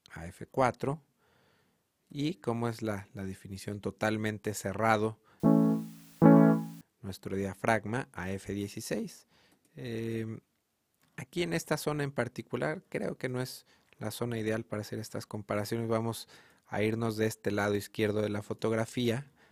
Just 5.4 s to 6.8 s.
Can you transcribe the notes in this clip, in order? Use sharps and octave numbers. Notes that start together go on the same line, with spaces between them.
E3 A3 C#4
E3 A3 C#4